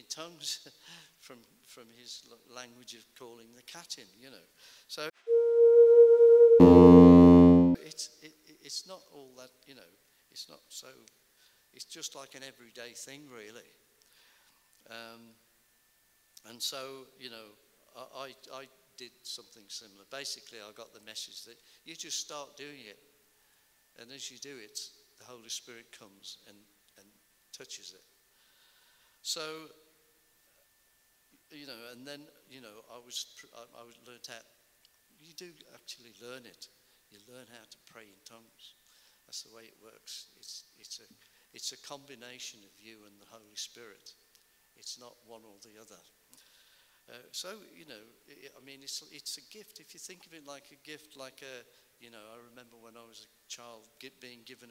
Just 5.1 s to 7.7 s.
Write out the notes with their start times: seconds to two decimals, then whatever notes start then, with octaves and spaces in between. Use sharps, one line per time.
5.28 A#4
6.60 F2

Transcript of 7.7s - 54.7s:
it's, it, it's not all that, you know, it's not so, it's just like an everyday thing, really. Um, and so, you know, I, I did something similar. Basically, I got the message that you just start doing it. And as you do it, the Holy Spirit comes and, and touches it. So, you know, and then, you know, I was, I, I was learned how, you do actually learn it. You learn how to pray in tongues. That's the way it works. It's, it's, a, it's a combination of you and the Holy Spirit. It's not one or the other. Uh, so, you know, I mean, it's, it's a gift. If you think of it like a gift, like a, you know, I remember when I was a child being given